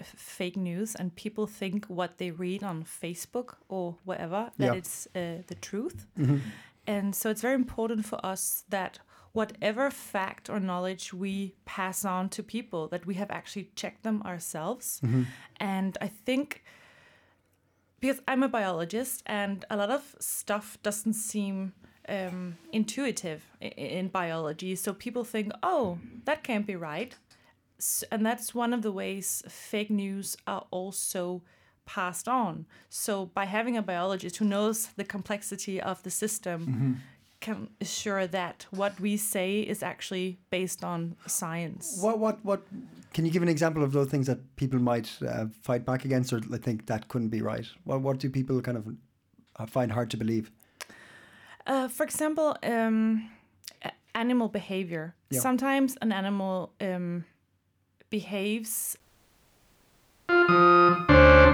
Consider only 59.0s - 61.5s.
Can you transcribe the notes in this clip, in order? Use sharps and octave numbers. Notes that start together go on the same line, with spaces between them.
F4
F3 D#6
D2 C#4 D4 C5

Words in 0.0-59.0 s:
fake news, and people think what they read on Facebook or whatever that Yeah. it's uh, the truth. And so it's very important for us that whatever fact or knowledge we pass on to people, that we have actually checked them ourselves. And I think because I'm a biologist and a lot of stuff doesn't seem um, intuitive in, in biology. So people think, oh, that can't be right. And that's one of the ways fake news are also passed on. So by having a biologist who knows the complexity of the system, can assure that what we say is actually based on science. What what what? Can you give an example of those things that people might uh, fight back against, or think that couldn't be right? What what do people kind of uh, find hard to believe? Uh, for example, um, animal behavior. Yeah. Sometimes an animal um, behaves